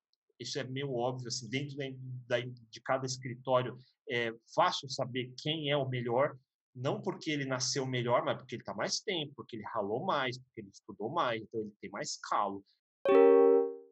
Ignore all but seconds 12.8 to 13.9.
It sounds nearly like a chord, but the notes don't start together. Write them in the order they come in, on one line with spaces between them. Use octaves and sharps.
C#5 G4 C#4 A#4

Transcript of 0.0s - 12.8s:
isso é meio óbvio, assim, dentro da, de cada escritório é fácil saber quem é o melhor, não porque ele nasceu melhor, mas porque ele está mais tempo, porque ele ralou mais, porque ele estudou mais, então ele tem mais calo.